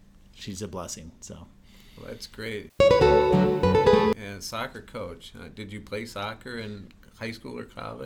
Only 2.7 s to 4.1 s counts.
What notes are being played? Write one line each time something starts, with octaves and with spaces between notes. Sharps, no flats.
C#5
B4
D2 F#4 A4
D3 F#3 A3
F#2 B4
A4
G#4 B4
A3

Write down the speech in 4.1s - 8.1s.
And soccer coach. Uh, did you play soccer in high school or college?